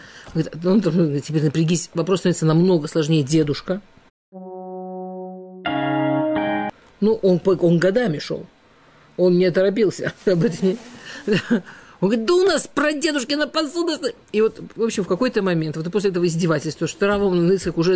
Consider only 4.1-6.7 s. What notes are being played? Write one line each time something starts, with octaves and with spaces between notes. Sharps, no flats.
F#3
C#3 C#4 D#4 F5
G#3 G5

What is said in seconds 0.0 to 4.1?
Он говорит, он, ну, тебе напрягись, вопрос становится намного сложнее дедушка.